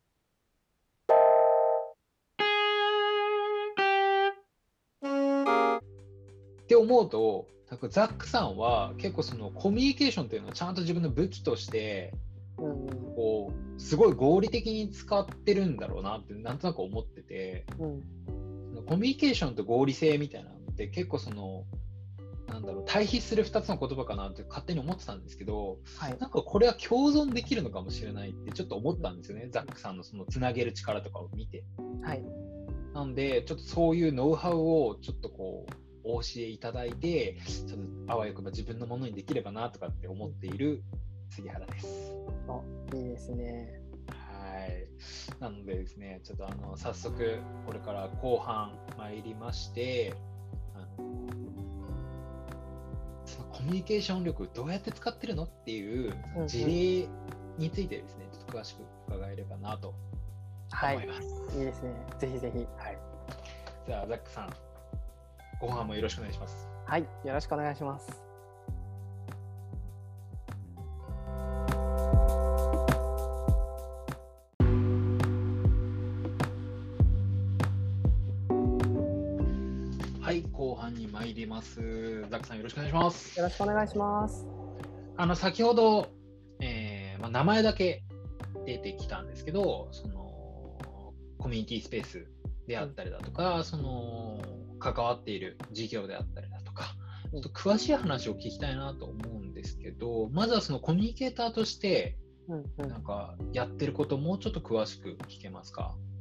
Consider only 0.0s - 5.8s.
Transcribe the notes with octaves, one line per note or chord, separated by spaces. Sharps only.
A#4 C5 D#5 E5 G5 A5
G#4
G4
C#4
A#3 C#4 G4 G#4 A#4 F5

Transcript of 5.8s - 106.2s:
て思うと、なんかザックさんは結構そのコミュニケーションっていうのをちゃんと自分の武器として、うん。こう、すごい合理的に使ってるんだろうなってなんとなく思ってて、うん。コミュニケーションと合理性みたいなのって結構その、なんだろう、対比する2つの言葉かなって勝手に思ってたんですけど、はいなんかこれは共存できるのかもしれないってちょっと思ったんですよね、ザックさんのそのつなげる力とかを見て。はいなんで、ちょっとそういうノウハウをちょっとこう、お教えいただいて、ちょっとあわよくば自分のものにできればなとかって思っている杉原です。いいですね。はい。なのでですね、ちょっとあの早速、これから後半参りまして、コミュニケーション力どうやって使ってるのっていう事例についてですね、ちょっと詳しく伺えればなとはい、思います。いいですね。ぜひぜひ。はい。じゃあ、ザックさん、後半もよろしくお願いします。はい、よろしくお願いします。半に参ります。ザックさん、よろしくお願いします。よろしくお願いします。あの先ほど、えーまあ、名前だけ出てきたんですけど、そのコミュニティスペースであったりだとか、その関わっている事業であったりだとか、ちょっと詳しい話を聞きたいなと思うんですけど、まずはそのコミュニケーターとして、なんかやってること、もうちょっと詳しく聞けますか？